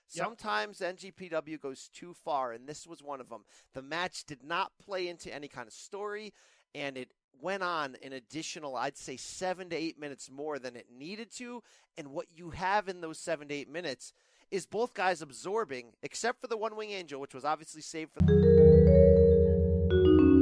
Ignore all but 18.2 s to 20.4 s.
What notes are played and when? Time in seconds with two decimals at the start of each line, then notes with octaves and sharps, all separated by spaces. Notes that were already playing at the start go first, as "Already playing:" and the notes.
Already playing: F2 D#3 F#3
18.28 G#4
18.43 A#4
18.58 D#2 D#3 F#3 A#4
18.72 B4
18.87 C#5
18.95 A#4
19.02 B4
19.16 A#4
19.31 G#4
19.46 F2 F3
19.91 F#4
20.05 D#4
20.19 C#4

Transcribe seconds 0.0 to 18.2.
Yep. Sometimes NJPW goes too far, and this was one of them. The match did not play into any kind of story, and it went on an additional, I'd say, seven to eight minutes more than it needed to. And what you have in those seven to eight minutes is both guys absorbing, except for the One Wing Angel, which was obviously saved for